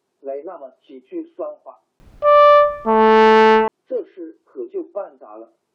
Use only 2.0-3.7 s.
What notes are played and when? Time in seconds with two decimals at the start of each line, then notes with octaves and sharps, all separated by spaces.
2.24 D5
2.88 A3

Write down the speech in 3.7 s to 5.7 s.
这事可就办砸了。